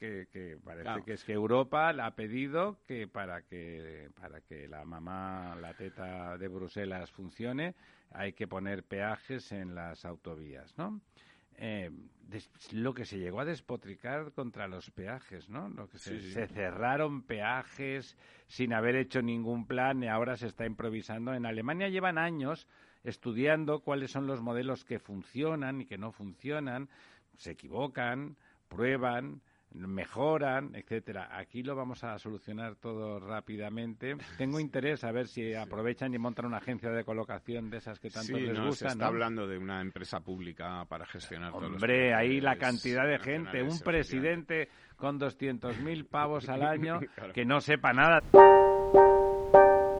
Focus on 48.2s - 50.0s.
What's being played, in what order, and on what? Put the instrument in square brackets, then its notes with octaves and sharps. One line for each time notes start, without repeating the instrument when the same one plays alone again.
[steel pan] G4 D5 G5 A#5
G4 D5 G5 A#5
G4 D5 G5 A#5